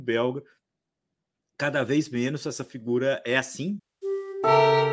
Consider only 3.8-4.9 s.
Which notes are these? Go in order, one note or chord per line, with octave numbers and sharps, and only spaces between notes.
G4
C#3 G4 A4 A#4 E5